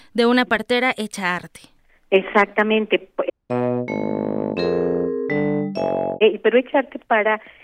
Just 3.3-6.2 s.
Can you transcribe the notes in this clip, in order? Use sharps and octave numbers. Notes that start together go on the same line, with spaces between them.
B2 D#5
G#1 A3
F2 C4 G#4 A#4
D3 G3
F#1 E5 G#5